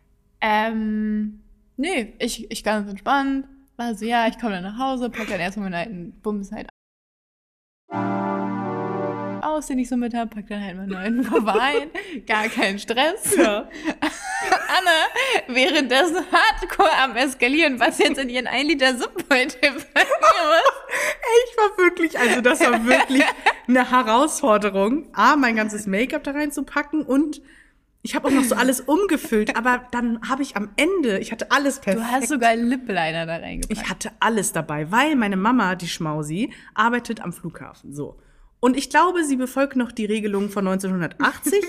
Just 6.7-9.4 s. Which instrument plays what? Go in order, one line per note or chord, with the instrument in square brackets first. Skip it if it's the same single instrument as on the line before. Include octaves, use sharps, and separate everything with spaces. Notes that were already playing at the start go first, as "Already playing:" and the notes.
[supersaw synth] A#2 G3 D4 [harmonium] E4 G4 F5
[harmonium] D#3 F#4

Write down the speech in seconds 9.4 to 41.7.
aus, den ich so mit hab, pack dann halt meinen neuen Koffer ein. Gar kein Stress. Ja. Anne, währenddessen hardcore am Eskalieren, was jetzt in ihren 1 Liter Suppbeutel. Ich war wirklich, also das war wirklich eine Herausforderung, A, mein ganzes Make-up da reinzupacken und ich habe auch noch so alles umgefüllt, aber dann habe ich am Ende, ich hatte alles perfekt. Du hast sogar Lip-Liner da reingepackt. Ich hatte alles dabei, weil meine Mama, die Schmausi, arbeitet am Flughafen. So. Und ich glaube, sie befolgt noch die Regelung von 1980.